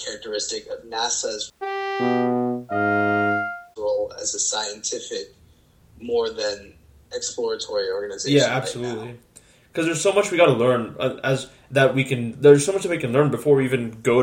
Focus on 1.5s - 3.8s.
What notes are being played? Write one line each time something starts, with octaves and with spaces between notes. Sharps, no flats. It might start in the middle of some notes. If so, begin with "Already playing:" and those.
G4
B2
G#2 D#5 F5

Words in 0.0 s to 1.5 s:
characteristic of NASA's